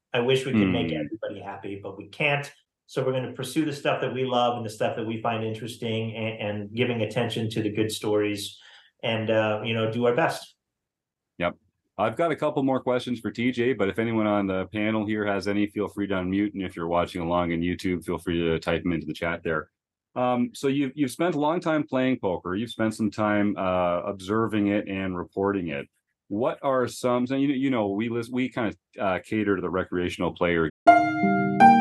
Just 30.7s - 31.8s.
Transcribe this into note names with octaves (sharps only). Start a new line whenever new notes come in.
D#4 F5
G3
A#3 G5